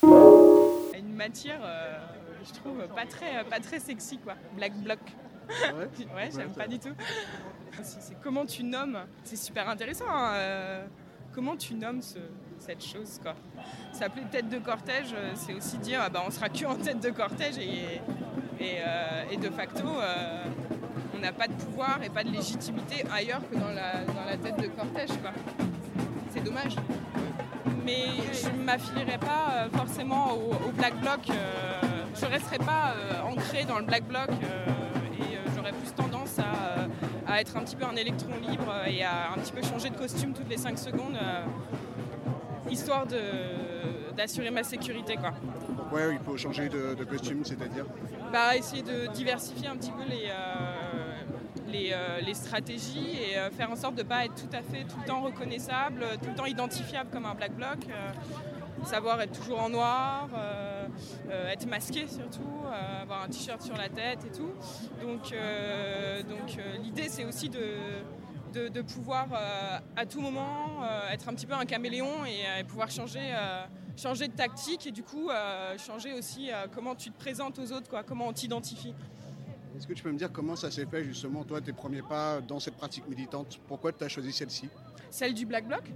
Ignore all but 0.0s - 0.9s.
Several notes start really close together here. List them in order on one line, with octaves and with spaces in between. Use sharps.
D#4 F4 C#5 D5 G#4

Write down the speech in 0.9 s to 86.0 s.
a une matière, euh, je trouve, pas très, pas très sexy. Quoi. Black bloc. Ouais, j'aime pas du tout. C'est comment tu nommes. C'est super intéressant. hein, euh, comment tu nommes ce- cette chose quoi. S'appeler tête de cortège, c'est aussi dire ah bah, on sera que en tête de cortège et, et, euh, et de facto euh, on n'a pas de pouvoir et pas de légitimité ailleurs que dans la, dans la tête de cortège quoi. C'est dommage. Mais je ne m'affilierai pas euh, forcément au, au black bloc. euh, je ne resterai pas euh, ancrée dans le black bloc et j'aurais plus tendance à, à être un petit peu un électron libre et à un petit peu changer de costume toutes les 5 secondes, histoire de- d'assurer ma sécurité. Quoi. Ouais, il faut changer de, de costume, c'est-à-dire? Bah, essayer de diversifier un petit peu les, les, euh, les stratégies et euh, faire en sorte de ne pas être tout à fait tout le temps reconnaissable, euh, tout le temps identifiable comme un black bloc. savoir être toujours en noir, être masqué surtout, avoir un t-shirt sur la tête et tout. Donc, donc l'idée c'est aussi de, de, pouvoir à tout moment être un petit peu un caméléon et pouvoir changer, changer de tactique et du coup changer aussi comment tu te présentes aux autres, quoi, comment on t'identifie. Est-ce que tu peux me dire comment ça s'est fait justement, toi, tes premiers pas dans cette pratique militante? Pourquoi tu as choisi celle-ci? Celle du Black Bloc?